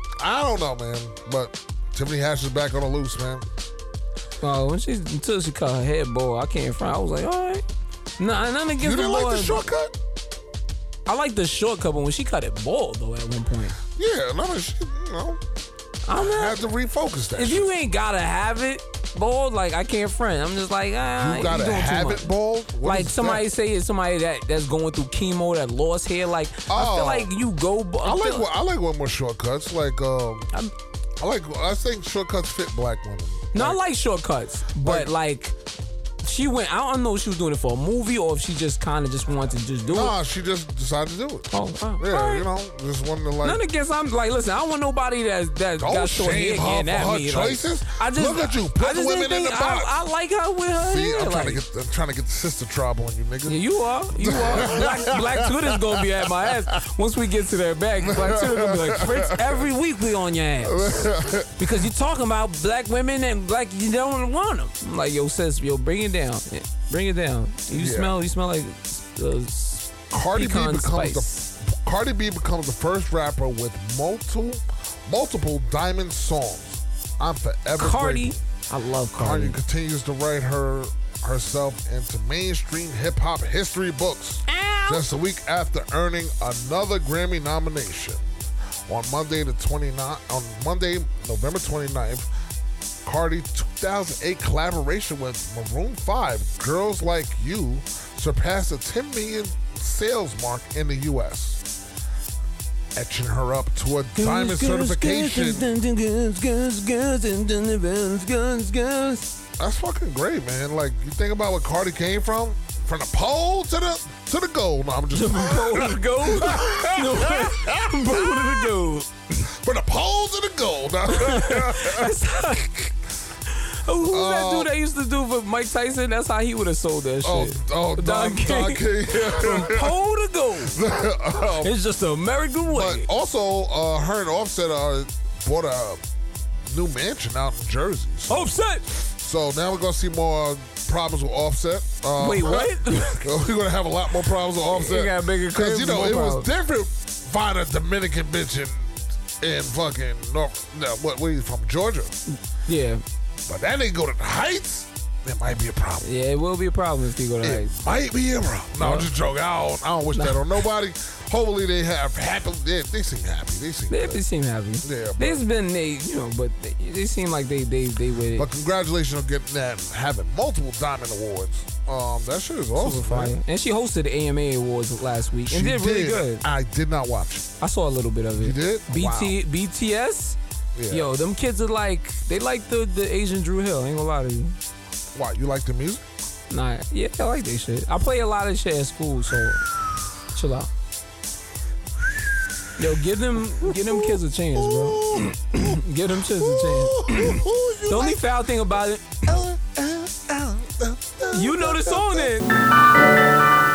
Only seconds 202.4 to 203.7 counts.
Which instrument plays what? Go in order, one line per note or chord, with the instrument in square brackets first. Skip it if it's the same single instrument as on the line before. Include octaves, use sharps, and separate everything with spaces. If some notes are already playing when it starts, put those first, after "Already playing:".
Already playing: [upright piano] B2 F#3 A3
E6 A6
D6 F#6
D3 F#3 A3 D4 F#6 B6
E6 A6
D6 F#6
F#6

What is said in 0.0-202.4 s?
I don't know, man. But Tiffany Haddish is back on the loose, man. Uh, when she until she cut her head bald, I can't front. I was like, all right. Nah, nothing against You the didn't like boy. the shortcut? I like the shortcut, but when she cut it bald though, at one point, Yeah, no, she, you know, I'm I had to refocus that. If shit. you ain't gotta have it bald, like I can't front. I'm just like, ah, you gotta doing have it bald. What like somebody that? say it's somebody that that's going through chemo that lost hair. Like I Oh. feel like you go. b- I like feel- I like one more shortcuts. Like um, I'm- I like I think shortcuts fit black women. No, I like shortcuts, but like. She went. I don't know if she was doing it for a movie or if she just kind of just wanted to just do it. Nah, she just decided to do it. Oh, wow. yeah, you know, just wanted to like. None against. I'm like, listen. I don't want nobody that's that Don't got short hair getting at her me. choices. Like, I just Look at you, putting just women in the box. I, I like her with her See, hair. I'm trying like- to get I'm trying to get the sister tribe on you, nigga. Yeah, you are. You are. Black, Black Twitter's gonna be at my ass once we get to their bag. Black Twitter gonna be like, Fritz, every week we on your ass because you talking about black women and like you don't want them. I'm like, yo, sis, yo, bring it down, Yeah, bring it down. You Yeah. smell, you smell like uh, Cardi B pecan becomes spice. the Cardi B becomes the first rapper with multiple multiple diamond songs. I'm forever Cardi. grateful. I love Cardi Cardi. continues to write her herself into mainstream hip hop history books. Just a week after earning another Grammy nomination. On Monday the 29 on Monday, November 29th, Cardi 2008 collaboration with Maroon 5, Girls Like You, surpassed the 10 million sales mark in the US. Etching her up to a diamond certification. That's fucking great, man. Like you think about what Cardi came from, from the pole to the to the gold. No, I'm just Bowl to the gold. No, bowl to the gold. From the pole to the gold. Oh, who's that dude that used to do for Mike Tyson? That's how he would have sold that oh, shit. oh, Don, Don King. From pole to gold. It's just the American way. But also, uh, her and Offset uh, bought a new mansion out in Jersey. So, Offset. so now we're gonna see more problems with Offset. Uh, Wait, what? we're gonna have a lot more problems with Offset. You got bigger cribs, you know it was different. Find a Dominican bitch in in fucking North. No, what? Where you from? Georgia. yeah, But that nigga go to the Heights. There might be a problem. yeah, it will be a problem if you go to It Heights. might be a problem. No, I'm just joking. I don't, I don't wish that on nobody. Hopefully they have happy. They, they seem happy. They seem. They, they seem happy. Yeah, There's been they, you know, but they, they seem like they they they with it. But congratulations on getting that, having multiple diamond awards. Um, that shit is awesome. Fire. And she hosted the AMA Awards last week and She did really good. I did not watch it. I saw a little bit of it. You did? BT BTS. Yeah. Yo, them kids are like they like the the Asian Dru Hill. I ain't gonna lie to you. Why you like the music? Nah, yeah, I like this shit. I play a lot of shit at school, so chill out. Yo, give them give them kids a chance, bro. give them kids a chance. The only foul thing about it, you know the song then.